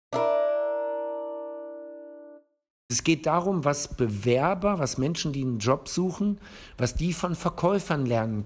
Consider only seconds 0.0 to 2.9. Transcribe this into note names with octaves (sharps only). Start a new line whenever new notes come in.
D4 E4 A#4